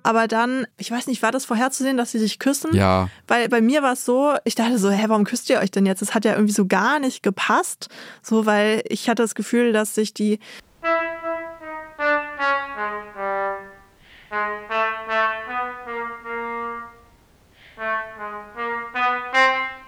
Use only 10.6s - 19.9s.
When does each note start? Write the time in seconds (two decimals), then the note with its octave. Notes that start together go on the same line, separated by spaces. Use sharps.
10.84 E4
11.22 E4
11.61 D#4
11.99 D4
12.39 C#4
12.76 G#3
13.16 G3
14.31 G#3
14.70 A3
15.09 A3
15.48 B3
15.87 A#3
16.24 A#3
17.79 A3
18.18 G#3
18.57 A#3
18.95 B3
19.33 C4